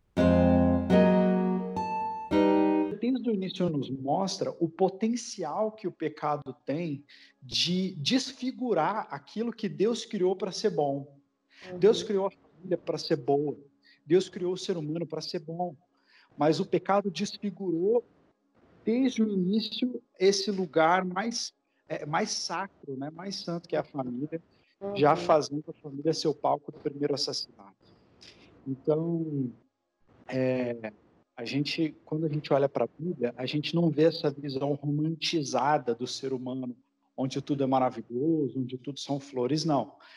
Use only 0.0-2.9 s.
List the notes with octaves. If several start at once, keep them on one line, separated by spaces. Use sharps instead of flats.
F2 G#3 C4 C5
F#3 A#3 G#4 A#4 D#5
A5
G3 D#4 B4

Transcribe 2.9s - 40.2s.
desde o início nos mostra o potencial que o pecado tem de desfigurar aquilo que Deus criou para ser bom. Uhum. Deus criou a família para ser boa. Deus criou o ser humano para ser bom. Mas o pecado desfigurou desde o início esse lugar mais é, mais sacro, né, mais santo que é a família, uhum. já fazendo a família seu palco do primeiro assassinato. Então, é, a gente, quando a gente olha para a Bíblia, a gente não vê essa visão romantizada do ser humano, onde tudo é maravilhoso, onde tudo são flores, não.